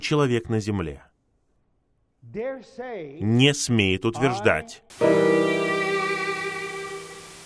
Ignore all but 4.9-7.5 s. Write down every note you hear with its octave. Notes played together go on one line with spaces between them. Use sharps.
E3 G3 D#4 G4 A#4 B4 E5